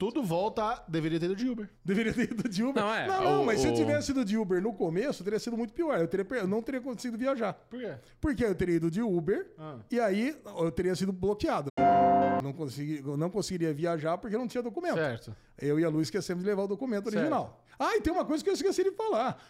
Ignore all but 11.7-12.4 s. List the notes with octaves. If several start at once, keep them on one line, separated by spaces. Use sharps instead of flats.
G1 G2 G3 C4 F5
C5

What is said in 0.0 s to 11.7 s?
tudo. volta a... Deveria ter ido de Uber. Deveria ter ido de Uber. Não, é, não, não, o- mas se eu o- tivesse ido de Uber no começo, teria sido muito pior. Eu, teria, eu não teria conseguido viajar. Por quê? Porque eu teria ido de Uber Ah. e aí eu teria sido bloqueado.